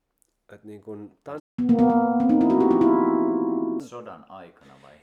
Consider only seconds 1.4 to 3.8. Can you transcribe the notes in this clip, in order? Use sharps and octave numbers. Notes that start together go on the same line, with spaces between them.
B3
A#3
B3
B3
C4
D#4
E4
F#4
G4
F4
E4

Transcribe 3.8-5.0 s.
Sodan aikana vai?